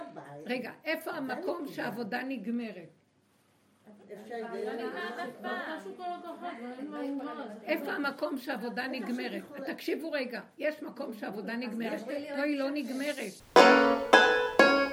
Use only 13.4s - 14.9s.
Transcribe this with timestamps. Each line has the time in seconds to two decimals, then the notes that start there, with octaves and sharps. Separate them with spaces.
13.56 A#3 C#4 G#4 A4 B4
14.13 A4 B4 G#5
14.59 C#4 C#5